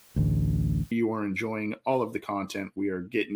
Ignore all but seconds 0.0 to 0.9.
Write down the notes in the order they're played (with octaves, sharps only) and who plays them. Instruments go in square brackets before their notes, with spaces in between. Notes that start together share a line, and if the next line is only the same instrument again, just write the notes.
[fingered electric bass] A1 D2